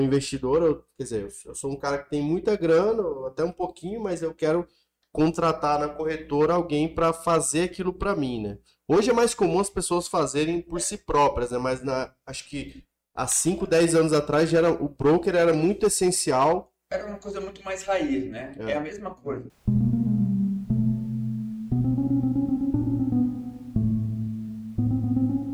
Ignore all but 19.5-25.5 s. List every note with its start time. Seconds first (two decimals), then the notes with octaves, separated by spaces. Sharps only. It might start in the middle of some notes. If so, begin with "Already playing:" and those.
19.67 B2 G#3
19.80 A#3
19.93 A#3
20.06 G#3
20.18 G3
20.70 B2 A3
21.71 B2 B3
21.84 C4
21.98 C#4
22.10 C#4
22.23 C4
22.35 C#4
22.48 C4
22.61 C#4
22.74 A#2 D4
22.87 C#4
22.99 C4
23.12 B3
23.76 A2 A3
24.78 A2 B3
24.91 C4
25.03 B3
25.16 C4
25.29 C#4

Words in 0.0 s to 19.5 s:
um investidor, eu- quer dizer, eu sou um cara que tem muita grana, até um pouquinho, mas eu quero contratar na corretora alguém para fazer aquilo para mim, né? Hoje é mais comum as pessoas fazerem por si próprias, né? Mas na, acho que há 5, 10 anos atrás já era, o broker era muito essencial. Era uma coisa muito mais raiz, né? É. É a mesma coisa.